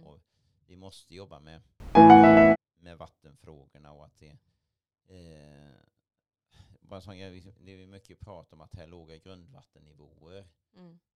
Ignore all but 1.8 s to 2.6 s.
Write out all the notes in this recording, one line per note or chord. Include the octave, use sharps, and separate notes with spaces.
A2 E3 G#5
F#5
E5
E5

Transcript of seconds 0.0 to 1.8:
och vi måste jobba med,